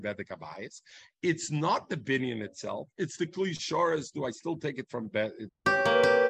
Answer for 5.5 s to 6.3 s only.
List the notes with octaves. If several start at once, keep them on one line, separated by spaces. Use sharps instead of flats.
G4 C#5
A#3
B4
G4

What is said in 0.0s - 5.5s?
Bedekabayis? It's not the binyan itself, it's the klisharas. Do I still take it from the